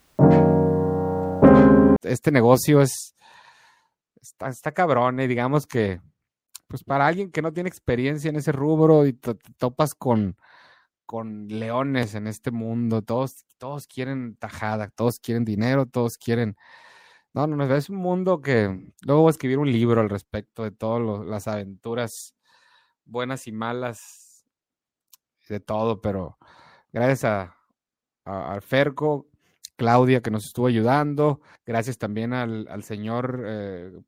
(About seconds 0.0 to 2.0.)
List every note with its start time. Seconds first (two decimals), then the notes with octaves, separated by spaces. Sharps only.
0.19 F#2 D#3 A#3
1.42 D#2 C#3 G#3 C4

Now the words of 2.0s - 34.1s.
Este negocio es está, cabrón, y eh, digamos que, pues para alguien que no tiene experiencia en ese rubro y te topas con con leones en este mundo, todos, todos quieren tajada, todos quieren dinero, todos quieren... No, no, no, es un mundo que luego voy a escribir un libro al respecto de todas las aventuras buenas y malas, de todo, pero gracias a, a, Ferco, Claudia que nos estuvo ayudando, gracias también al, señor eh,